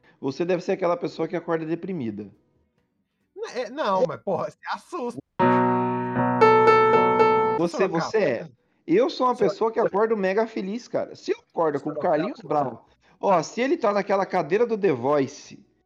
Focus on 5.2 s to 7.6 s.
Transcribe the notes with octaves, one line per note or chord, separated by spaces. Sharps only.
B2 F#3
B2 F#3
A4
A4
B2 F#3 A4
A4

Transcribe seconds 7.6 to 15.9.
Você, você é. Eu sou uma pessoa que acordo mega feliz, cara. Se eu acordo com o Carlinhos Brown, ó, se ele tá naquela cadeira do The Voice